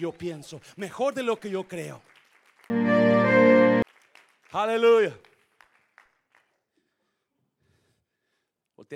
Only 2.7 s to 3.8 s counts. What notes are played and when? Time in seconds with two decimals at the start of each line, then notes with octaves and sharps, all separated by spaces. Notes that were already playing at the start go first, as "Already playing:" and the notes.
Already playing: A#2 G3 A#3 D4
2.87 D5
3.26 C5